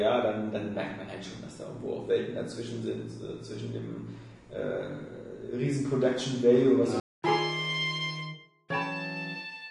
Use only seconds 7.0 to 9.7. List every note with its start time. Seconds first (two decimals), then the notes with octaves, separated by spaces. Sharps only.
7.24 D#3 E4 F4 G#4 D5 G#5 A#5 C6
8.70 E3 F#3 C#4 C#5 G5 A5 B5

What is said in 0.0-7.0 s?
Jahr, dann, dann merkt man halt schon, dass da irgendwo auch Welten dazwischen sind, äh, zwischen dem äh, riesen Production Value, was Ja.